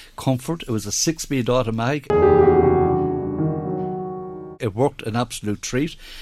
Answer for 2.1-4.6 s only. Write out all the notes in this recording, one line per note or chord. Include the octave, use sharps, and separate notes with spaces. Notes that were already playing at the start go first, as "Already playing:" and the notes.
Already playing: F1 D#2 G#4
G4
E3
G4
F#4
C#3 G4
F#4
G2
G2
D#3
F#3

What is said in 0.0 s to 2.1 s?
Comfort. It was a six-speed automatic.